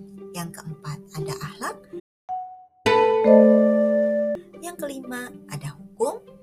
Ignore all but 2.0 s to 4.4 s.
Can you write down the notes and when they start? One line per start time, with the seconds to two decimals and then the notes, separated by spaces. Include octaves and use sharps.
2.29 F#5
2.86 A4 B4
3.24 A3 C5 D5 D#5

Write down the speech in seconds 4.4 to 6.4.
yang kelima ada hukum,